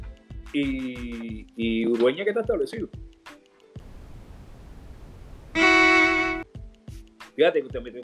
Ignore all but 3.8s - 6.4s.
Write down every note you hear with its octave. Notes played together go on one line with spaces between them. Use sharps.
E4 F#4